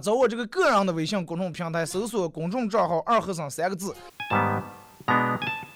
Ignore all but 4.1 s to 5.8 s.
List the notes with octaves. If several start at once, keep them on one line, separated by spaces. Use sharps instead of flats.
G#5
G#2 D#3 G3 B3 A5
B2 G#3 B3 D4 A#5
G#5
A5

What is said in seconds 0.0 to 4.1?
找我这个个人的微信公众平台，搜索公众账号“二和尚”三个字，